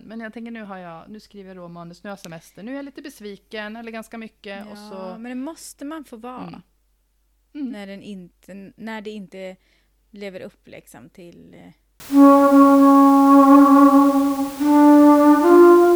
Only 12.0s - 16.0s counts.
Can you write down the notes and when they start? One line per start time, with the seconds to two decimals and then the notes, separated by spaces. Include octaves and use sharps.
12.10 C#4
12.51 C#4
14.59 D4
15.42 F4